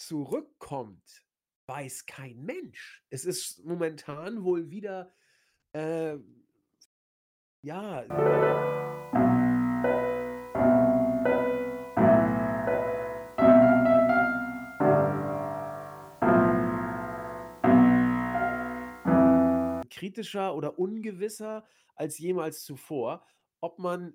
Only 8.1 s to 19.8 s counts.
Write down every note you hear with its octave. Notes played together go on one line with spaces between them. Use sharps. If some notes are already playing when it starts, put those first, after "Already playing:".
Already playing: D2 D3 F3
A4
B4
A4
B4
B1 B2
B4
C2 B2
B4
B1 A2 E3
B4
C2 B2 E5
F5
E5
F5
A1 G2 D3
B1 A2 F3
B1 B2
F5
F2 E3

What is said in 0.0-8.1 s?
zurückkommt, weiß kein Mensch. Es ist momentan wohl wieder äh, ja,